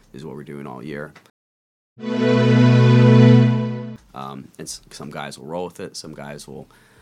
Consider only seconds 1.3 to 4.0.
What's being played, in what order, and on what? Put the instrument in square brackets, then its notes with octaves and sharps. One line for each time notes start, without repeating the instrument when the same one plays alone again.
[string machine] B2 A3 B4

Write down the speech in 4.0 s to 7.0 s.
Um, and s- some guys will roll with it. Some guys will